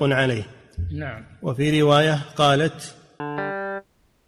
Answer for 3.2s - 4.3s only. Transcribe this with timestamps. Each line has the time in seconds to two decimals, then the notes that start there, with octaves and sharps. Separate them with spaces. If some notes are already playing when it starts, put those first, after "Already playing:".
Already playing: D3
3.38 G3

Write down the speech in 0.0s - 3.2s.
عليه. نعم. وفي رواية قالت